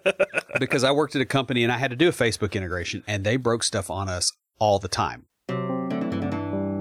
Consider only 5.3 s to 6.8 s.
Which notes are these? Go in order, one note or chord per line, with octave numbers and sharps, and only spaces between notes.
C3 F#3
C4
D3 A3
E3
G2 E3
D3
E3 D4
G3